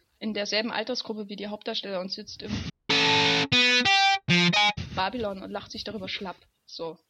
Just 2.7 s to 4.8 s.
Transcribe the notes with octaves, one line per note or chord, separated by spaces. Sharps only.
C#4 A4
B3
G4
F3
D#5 G#5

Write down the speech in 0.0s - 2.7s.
in derselben Altersgruppe wie die Hauptdarsteller und sitzt im